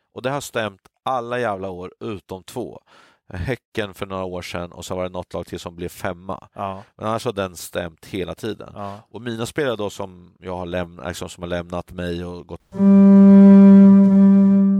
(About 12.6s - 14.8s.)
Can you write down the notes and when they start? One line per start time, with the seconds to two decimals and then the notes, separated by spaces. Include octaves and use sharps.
12.75 G3
14.10 G3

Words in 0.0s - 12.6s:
Och det har stämt alla jävla år utom två. Häcken för några år sedan och så var det något lag till som blev femma. Ja. Men annars har den stämt hela tiden. Ja. Och mina spelare då som jag har lämnat, liksom, som har lämnat mig och gått